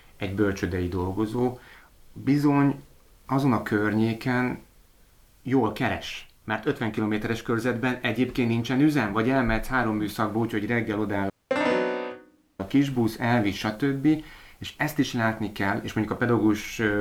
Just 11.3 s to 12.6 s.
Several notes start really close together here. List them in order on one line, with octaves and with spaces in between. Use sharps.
C4 D4 D#4 B3 F#3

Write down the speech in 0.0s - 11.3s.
egy bölcsödei dolgozó bizony azon a környéken jól keres. Mert 50 kilométeres körzetben egyébként nincsen üzem, vagy elmehetsz három műszakba úgy, hogy reggel odáll